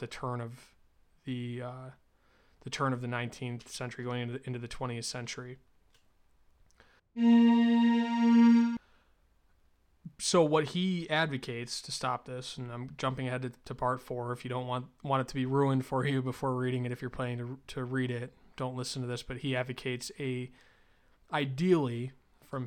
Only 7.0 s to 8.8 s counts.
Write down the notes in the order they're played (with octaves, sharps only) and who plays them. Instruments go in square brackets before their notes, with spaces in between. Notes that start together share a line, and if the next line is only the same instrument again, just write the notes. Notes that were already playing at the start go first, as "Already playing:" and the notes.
[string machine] A#3 A#5